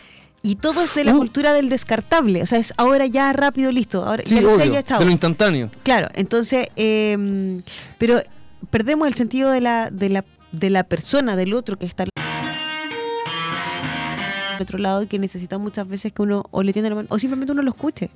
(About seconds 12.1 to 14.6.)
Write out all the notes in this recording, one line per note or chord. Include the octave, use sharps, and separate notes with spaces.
D#2
D#4
A#4
E3
F2
D#2
G3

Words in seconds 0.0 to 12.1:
Y todo es de la Uh. cultura del descartable, o sea, es ahora ya rápido, listo, ahora Sí, ya obvio, ya chao. de lo instantáneo. Claro, entonces, eh, pero perdemos el sentido de la, de la de la persona, del otro que está al